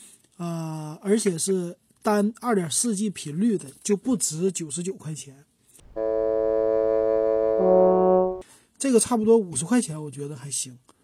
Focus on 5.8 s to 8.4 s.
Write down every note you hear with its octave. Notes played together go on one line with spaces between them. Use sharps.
A2
F#3